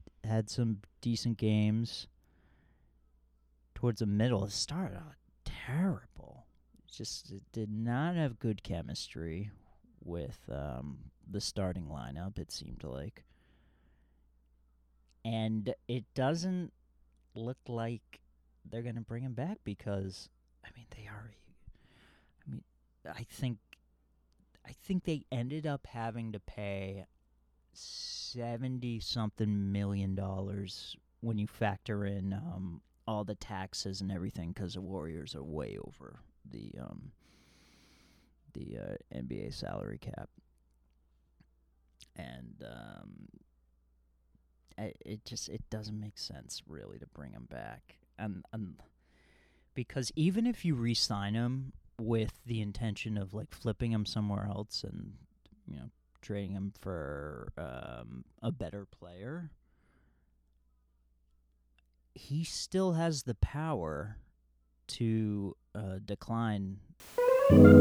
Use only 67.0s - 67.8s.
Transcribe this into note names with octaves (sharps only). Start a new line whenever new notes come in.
B4
C5
C#5
F#2 D#3 G#3 B3 D5
F5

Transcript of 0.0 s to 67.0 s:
had some decent games towards the middle. It started out terrible. Just did not have good chemistry with um, the starting lineup. It seemed like, and it doesn't look like they're going to bring him back because, I mean, they already. I think I think they ended up having to pay seventy something million dollars when you factor in um, all the taxes and everything because the Warriors are way over the um, the uh, NBA salary cap, and um, it just it doesn't make sense really to bring him back, and and because even if you re-sign him with the intention of like flipping him somewhere else and you know trading him for um, a better player, he still has the power to uh, decline